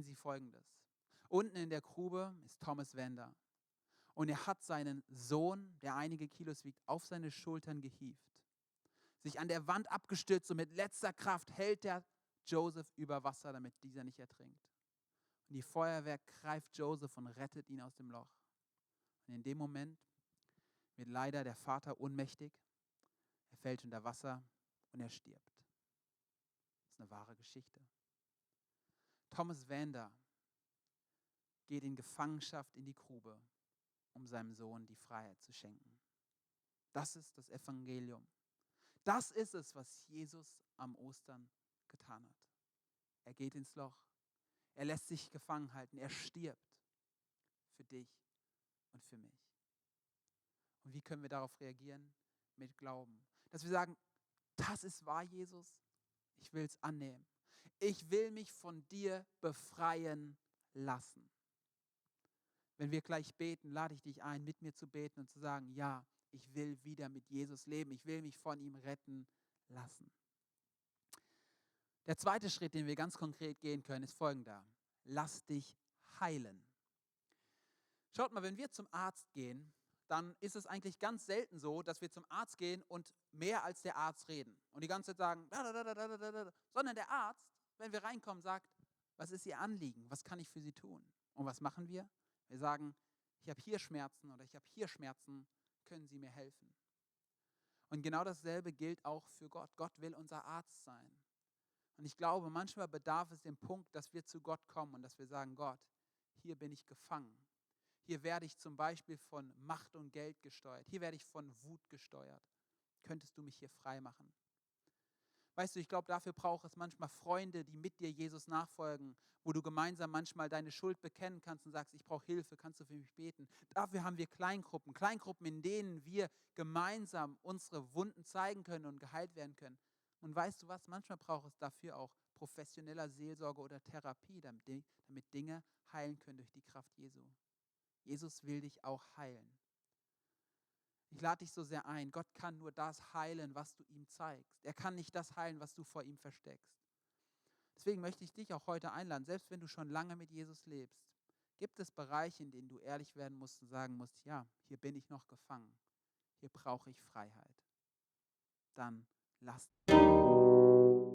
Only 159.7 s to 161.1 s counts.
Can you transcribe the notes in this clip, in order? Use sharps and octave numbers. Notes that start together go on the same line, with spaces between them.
D#2 G3 D#4
B2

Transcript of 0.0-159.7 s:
sie Folgendes. Unten in der Grube ist Thomas Wander. Und er hat seinen Sohn, der einige Kilos wiegt, auf seine Schultern gehievt. Sich an der Wand abgestürzt und mit letzter Kraft hält er Joseph über Wasser, damit dieser nicht ertrinkt. Und die Feuerwehr greift Joseph und rettet ihn aus dem Loch. Und in dem Moment wird leider der Vater ohnmächtig. Er fällt unter Wasser und er stirbt. Das ist eine wahre Geschichte. Thomas Vander geht in Gefangenschaft in die Grube, um seinem Sohn die Freiheit zu schenken. Das ist das Evangelium. Das ist es, was Jesus am Ostern getan hat. Er geht ins Loch. Er lässt sich gefangen halten. Er stirbt für dich und für mich. Und wie können wir darauf reagieren? Mit Glauben. Dass wir sagen, das ist wahr, Jesus. Ich will es annehmen. Ich will mich von dir befreien lassen. Wenn wir gleich beten, lade ich dich ein, mit mir zu beten und zu sagen, ja, ich will wieder mit Jesus leben. Ich will mich von ihm retten lassen. Der zweite Schritt, den wir ganz konkret gehen können, ist folgender. Lass dich heilen. Schaut mal, wenn wir zum Arzt gehen, dann ist es eigentlich ganz selten so, dass wir zum Arzt gehen und mehr als der Arzt reden und die ganze Zeit sagen, sondern der Arzt, wenn wir reinkommen, sagt, was ist Ihr Anliegen? Was kann ich für Sie tun? Und was machen wir? Wir sagen, ich habe hier Schmerzen oder ich habe hier Schmerzen, können Sie mir helfen? Und genau dasselbe gilt auch für Gott. Gott will unser Arzt sein. Und ich glaube, manchmal bedarf es dem Punkt, dass wir zu Gott kommen und dass wir sagen, Gott, hier bin ich gefangen. Hier werde ich zum Beispiel von Macht und Geld gesteuert. Hier werde ich von Wut gesteuert. Könntest du mich hier frei machen? Weißt du, ich glaube, dafür braucht es manchmal Freunde, die mit dir Jesus nachfolgen, wo du gemeinsam manchmal deine Schuld bekennen kannst und sagst, ich brauche Hilfe, kannst du für mich beten. Dafür haben wir Kleingruppen, Kleingruppen, in denen wir gemeinsam unsere Wunden zeigen können und geheilt werden können. Und weißt du was, manchmal braucht es dafür auch professioneller Seelsorge oder Therapie, damit, Dinge heilen können durch die Kraft Jesu. Jesus will dich auch heilen. Ich lade dich so sehr ein. Gott kann nur das heilen, was du ihm zeigst. Er kann nicht das heilen, was du vor ihm versteckst. Deswegen möchte ich dich auch heute einladen, selbst wenn du schon lange mit Jesus lebst, gibt es Bereiche, in denen du ehrlich werden musst und sagen musst, ja, hier bin ich noch gefangen. Hier brauche ich Freiheit. Dann lass